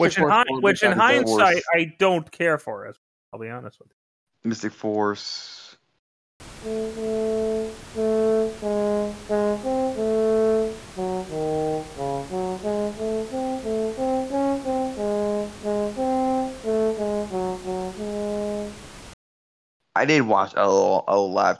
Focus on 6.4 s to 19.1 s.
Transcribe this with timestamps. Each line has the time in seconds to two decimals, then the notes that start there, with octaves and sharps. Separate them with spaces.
6.63 A3
6.96 A3
7.96 A3
8.63 G#3
9.30 G#3
9.64 C4
9.97 A3
10.97 F#3
11.31 D#3
11.98 C#3
12.31 F#3
12.64 G#3
12.97 A3
13.32 C4
13.64 A3
13.97 C4
14.31 C#4
14.65 C4
14.98 G#3
15.64 G#3
15.98 C4
16.65 A3
16.98 G#3
17.32 F#3
17.65 F#3
17.99 G#3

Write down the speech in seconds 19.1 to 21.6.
I did watch oh oh live